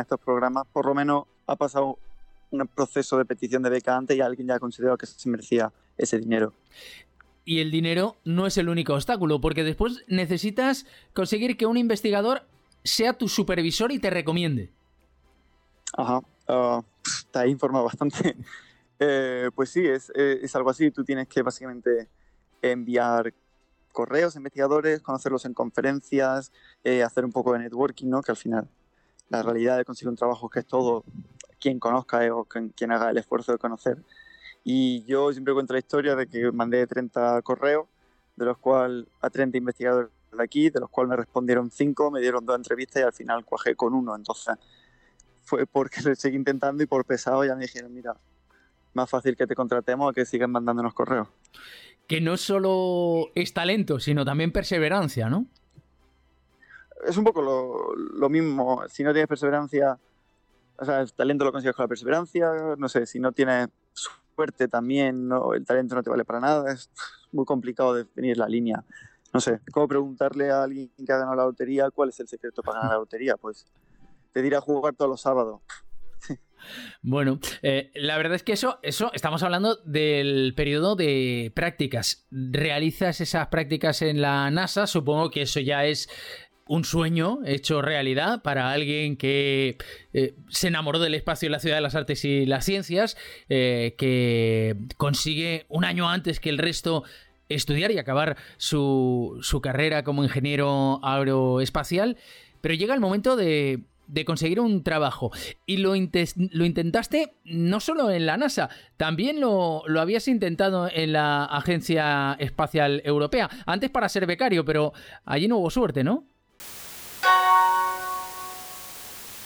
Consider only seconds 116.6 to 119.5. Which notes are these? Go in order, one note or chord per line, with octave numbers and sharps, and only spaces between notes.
F#4 C#5 F#5 A#5